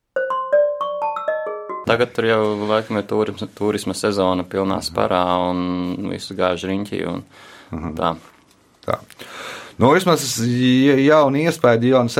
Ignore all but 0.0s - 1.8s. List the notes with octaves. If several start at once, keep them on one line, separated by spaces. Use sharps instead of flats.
C5
C6
D5
C#6
A5
E6
D#5
G#4
F#4